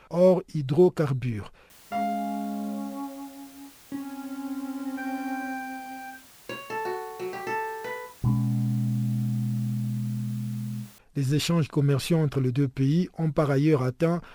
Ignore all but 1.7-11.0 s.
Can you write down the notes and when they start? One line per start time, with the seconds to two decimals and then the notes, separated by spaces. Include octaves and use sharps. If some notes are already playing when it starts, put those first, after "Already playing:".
1.92 G#3 C#4 F5
3.92 C4 C#4
4.97 G5
6.49 C#5
6.70 A4
6.85 F#4
7.20 F#3
7.33 G4
7.47 A4
7.84 B4
8.24 B2 G#3 C#4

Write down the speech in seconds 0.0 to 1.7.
hors hydrocarbures.